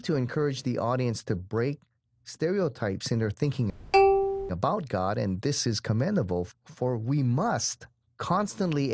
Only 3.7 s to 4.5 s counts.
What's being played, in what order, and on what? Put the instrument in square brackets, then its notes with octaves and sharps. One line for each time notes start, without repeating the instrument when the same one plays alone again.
[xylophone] G4 G5